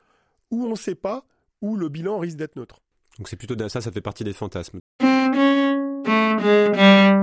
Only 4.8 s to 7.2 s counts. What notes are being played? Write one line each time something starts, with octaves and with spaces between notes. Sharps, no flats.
C4
C#4
A3
G#3
G3